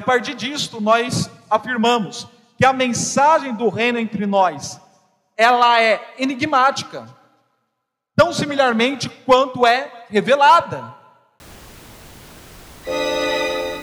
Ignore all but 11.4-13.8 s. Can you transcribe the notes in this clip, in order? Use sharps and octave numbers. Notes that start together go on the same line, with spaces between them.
F2 D4 D#6 B6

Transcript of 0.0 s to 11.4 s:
a partir disto, nós afirmamos que a mensagem do reino entre nós, ela é enigmática, tão similarmente quanto é revelada.